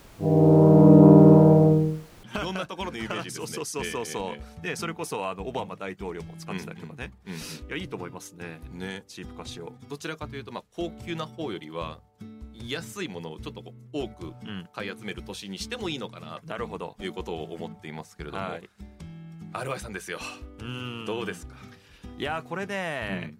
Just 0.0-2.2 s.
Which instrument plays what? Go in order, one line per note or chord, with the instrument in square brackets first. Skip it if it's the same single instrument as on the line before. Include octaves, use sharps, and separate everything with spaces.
[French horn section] G2 D#3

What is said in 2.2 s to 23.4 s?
いろんなところで有名人ですね。そうそうそうそう、えでそれこそあのオバマ大統領も使ってたりとかね、えいやいいと思いますね。うんね。チープカシオ、どちらかというとまあ高級な方よりは安いものをちょっとこう多くうん、買い集める年にしてもいいのかななるほど。ということを思っていますけれども、はい。RY さんですよ。うん。どうですか？いやこれね、うん。